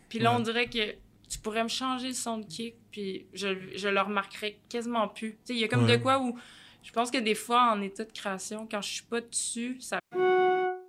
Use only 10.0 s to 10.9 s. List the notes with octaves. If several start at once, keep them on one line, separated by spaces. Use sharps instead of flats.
F#4 F#5